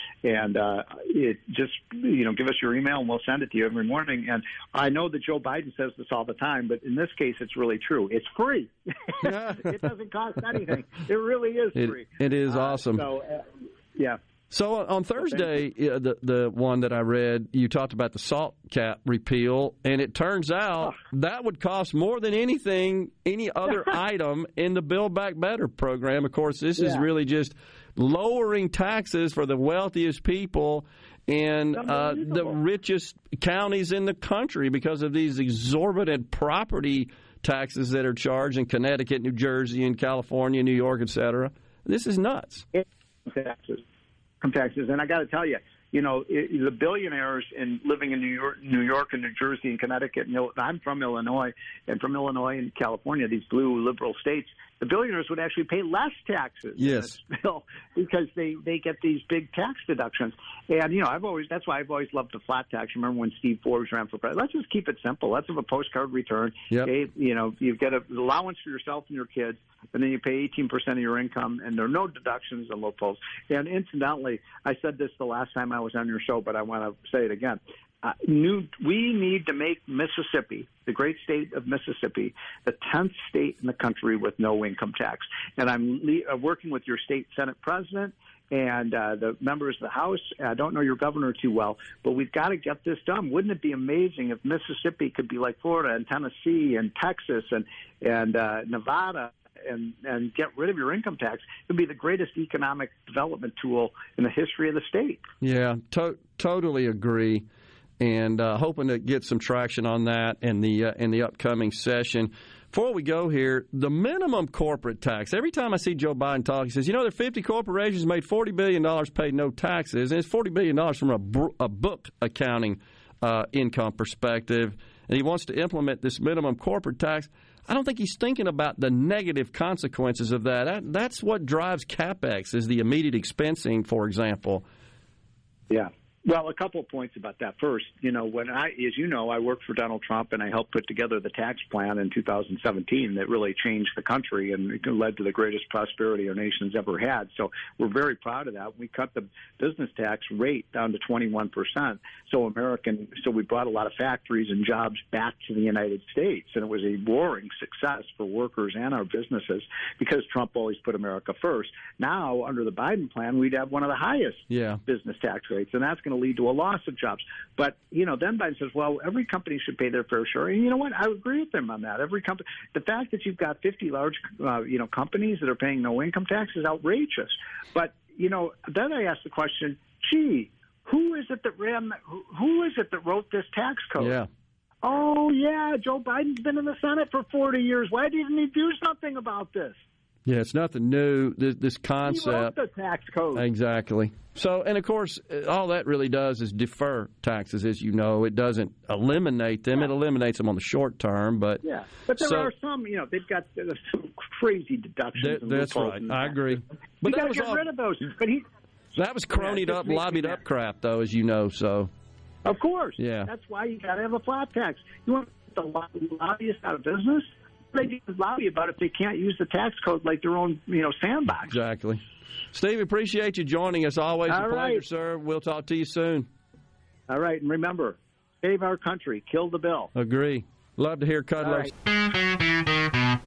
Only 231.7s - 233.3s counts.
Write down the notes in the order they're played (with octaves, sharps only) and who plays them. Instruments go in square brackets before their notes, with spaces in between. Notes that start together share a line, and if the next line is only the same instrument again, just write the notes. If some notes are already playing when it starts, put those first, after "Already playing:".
[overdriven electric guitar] G#3
F#3
E3
D#3
B2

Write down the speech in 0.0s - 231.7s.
and uh, it just you know give us your email and we'll send it to you every morning. And I know that Joe Biden says this all the time, but in this case, it's really true. It's free. it doesn't cost anything. It really is It- free. it is Uh, awesome. So uh, yeah. So on Thursday, uh, the the one that I read, you talked about the salt cap repeal, and it turns out that would cost more than anything, any other item in the Build Back Better program. Of course, this is really just lowering taxes for the wealthiest people in uh, the richest counties in the country because of these exorbitant property taxes that are charged in Connecticut, New Jersey, and California, New York, et cetera. This is nuts. taxes, income taxes, and I got to tell you, you know, it, the billionaires in living in New York, New York and New Jersey and Connecticut. And I'm from Illinois, and from Illinois and California, these blue liberal states the billionaires would actually pay less taxes yes. bill because they they get these big tax deductions. And you know, I've always that's why I've always loved the flat tax. Remember when Steve Forbes ran for president? Let's just keep it simple. Let's have a postcard return. Yep. Pay, you know, you get an allowance for yourself and your kids, and then you pay 18% of your income, and there are no deductions and loopholes. And incidentally, I said this the last time I was on your show, but I want to say it again. Uh, new, we need to make Mississippi, the great state of Mississippi, the 10th state in the country with no income tax. And I'm le- uh, working with your state Senate president and uh, the members of the House. I don't know your governor too well, but we've got to get this done. Wouldn't it be amazing if Mississippi could be like Florida and Tennessee and Texas and and uh, Nevada and and get rid of your income tax? It would be the greatest economic development tool in the history of the state. Yeah, to- totally agree and uh, hoping to get some traction on that in the uh, in the upcoming session. Before we go here, the minimum corporate tax. Every time I see Joe Biden talk, he says, "You know, there are 50 corporations made 40 billion dollars, paid no taxes, and it's 40 billion dollars from a, br- a book accounting uh, income perspective." And he wants to implement this minimum corporate tax. I don't think he's thinking about the negative consequences of that. that that's what drives capex is the immediate expensing, for example. Yeah. Well, a couple of points about that. First, you know, when I, as you know, I worked for Donald Trump and I helped put together the tax plan in 2017 that really changed the country and led to the greatest prosperity our nation's ever had. So we're very proud of that. We cut the business tax rate down to 21%. So American, so we brought a lot of factories and jobs back to the United States and it was a roaring success for workers and our businesses because Trump always put America first. Now, under the Biden plan, we'd have one of the highest yeah. business tax rates and that's going to lead to a loss of jobs. But you know, then Biden says, well, every company should pay their fair share. And you know what? I agree with him on that. Every company, the fact that you've got 50 large, uh, you know, companies that are paying no income tax is outrageous. But you know, then I ask the question, gee, who is it that ran? Who is it that wrote this tax code? Yeah. Oh yeah, Joe Biden's been in the Senate for 40 years. Why didn't he do something about this? Yeah, it's nothing new. This, this concept. The tax code. Exactly. So, and of course, all that really does is defer taxes, as you know. It doesn't eliminate them. It eliminates them on the short term, but yeah. But there so, are some, you know, they've got uh, some crazy deductions. That, that's right. I agree. But you got to get all, rid of those. But he that was cronied yeah, up, lobbied up crap, though, as you know. So, of course, yeah. That's why you got to have a flat tax. You want to get the lobbyists out of business? They need to lobby about if they can't use the tax code like their own, you know, sandbox. Exactly. Steve, appreciate you joining us. Always All a pleasure, right. sir. We'll talk to you soon. All right, and remember, save our country, kill the bill. Agree. Love to hear Kudlow right.